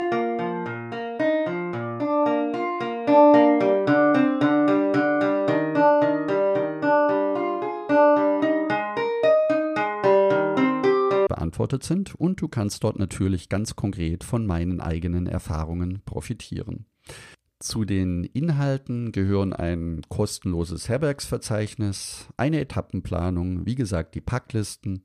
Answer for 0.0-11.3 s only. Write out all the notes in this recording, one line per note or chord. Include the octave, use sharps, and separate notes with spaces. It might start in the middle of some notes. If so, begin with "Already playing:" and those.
Already playing: F4
A#3
F3
A#2
A#3
D#4
F3
A#2
D4
A#3
F4
A#3
D4
A#3
G3
D3
C4
D3
G3
D3
G3
D#3
D4
D#3
G3
D#3
D4
G3
F4
G#4
D4
G3
D#4
G#3
A#4
D#5
D#4
G#3
G3
D#3
C4
G4
G3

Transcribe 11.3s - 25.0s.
beantwortet sind und du kannst dort natürlich ganz konkret von meinen eigenen Erfahrungen profitieren. Zu den Inhalten gehören ein kostenloses Herbergsverzeichnis, eine Etappenplanung, wie gesagt die Packlisten.